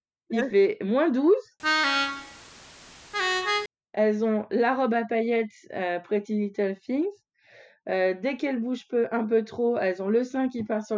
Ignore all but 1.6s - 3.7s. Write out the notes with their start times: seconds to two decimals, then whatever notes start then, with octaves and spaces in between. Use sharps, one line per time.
1.64 D#4
1.84 C#4
3.14 G#4
3.20 F#4
3.46 G#4